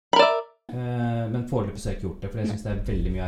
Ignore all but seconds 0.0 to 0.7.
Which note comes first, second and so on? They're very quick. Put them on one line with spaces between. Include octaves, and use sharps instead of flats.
B5 A#4 D5 E5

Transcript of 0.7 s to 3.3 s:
eh, men foreløpig har jeg ikke gjort det, for jeg syns det er veldig mye